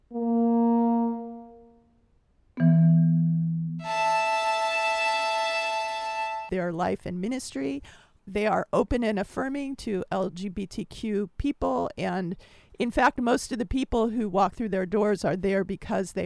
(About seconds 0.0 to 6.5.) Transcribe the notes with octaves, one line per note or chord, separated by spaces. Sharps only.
A#3
E3 B3
E5 A5